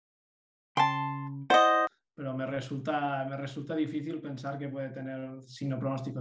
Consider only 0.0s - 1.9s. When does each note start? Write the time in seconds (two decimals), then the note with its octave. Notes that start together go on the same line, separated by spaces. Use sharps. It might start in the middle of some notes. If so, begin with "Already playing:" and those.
0.77 C#3 G5 A5 C6
1.50 E4 C5 D5 D#5 F#5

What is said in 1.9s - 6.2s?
pero me, resulta, me resulta difícil pensar que puede tener signo pronóstico.